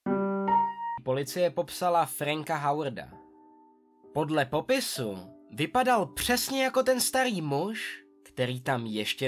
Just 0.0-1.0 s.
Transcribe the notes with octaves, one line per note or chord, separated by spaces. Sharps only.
G3
A#5